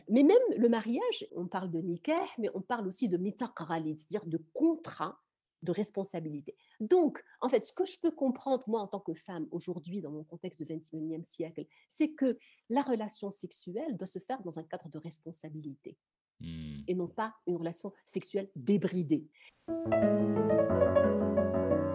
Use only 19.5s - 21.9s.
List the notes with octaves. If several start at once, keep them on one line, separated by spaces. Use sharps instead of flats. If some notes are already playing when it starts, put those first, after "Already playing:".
E4
A2
E5
G#3 D#5
A2
E3 A4
E3 D#5
C#5
F#2 B4
C#5
F#2
C#5
G#3 B4
F#2
F#2 C#5
F#2
B4
D#3 C#5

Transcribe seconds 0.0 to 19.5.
Mais même le mariage, on parle de nikah, mais on parle aussi de mitaq c'est-à-dire de contrat de responsabilité. Donc, en fait, ce que je peux comprendre, moi, en tant que femme, aujourd'hui, dans mon contexte du 21e siècle, c'est que la relation sexuelle doit se faire dans un cadre de responsabilité. Hmm. Et non pas une relation sexuelle débridée.